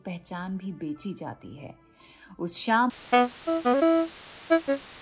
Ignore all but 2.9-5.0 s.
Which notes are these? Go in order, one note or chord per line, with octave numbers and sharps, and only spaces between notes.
B3
E4
B3
C#4
E4
E4
C#4